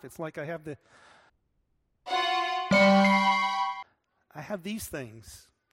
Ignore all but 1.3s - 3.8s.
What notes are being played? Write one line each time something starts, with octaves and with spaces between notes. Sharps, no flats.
F4 F#4 F#5
G3 D5 G5 B5 C#6 C#7
C7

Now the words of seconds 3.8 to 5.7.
I have these things